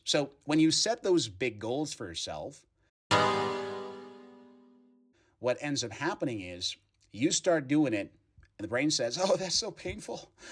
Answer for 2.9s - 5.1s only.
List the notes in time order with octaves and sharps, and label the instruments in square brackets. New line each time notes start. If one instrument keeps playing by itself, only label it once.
[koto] G3 G#3 B3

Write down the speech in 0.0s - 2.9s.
So when you set those big goals for yourself,